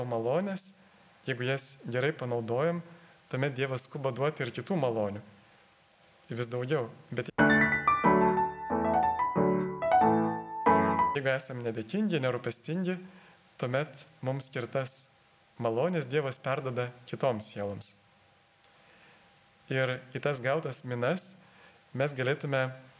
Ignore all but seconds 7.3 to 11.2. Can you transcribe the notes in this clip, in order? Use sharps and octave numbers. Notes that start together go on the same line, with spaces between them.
D2 D3 A3 F#6
A6
B6
B6
D6
D2 D3 F#3 A3 B5
A5
A5
E2 E3 A3
E5
F#5
A5
B5
D2 D3 F#3
E5
F#5
A2 E3 A3 A5
F#2 E3 A3 B5
B5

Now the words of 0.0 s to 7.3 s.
malonės, jeigu jas gerai panaudojam, tuomet Dievas skuba duoti ir kitų malonių. Vis daugiau. Bet